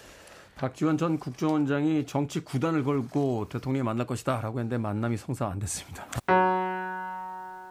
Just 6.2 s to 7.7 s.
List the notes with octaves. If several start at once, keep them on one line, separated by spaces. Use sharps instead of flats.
F#3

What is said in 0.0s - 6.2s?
박지원 전 국정원장이 정치 구단을 걸고 대통령이 만날 것이다라고 했는데 만남이 성사 안 됐습니다.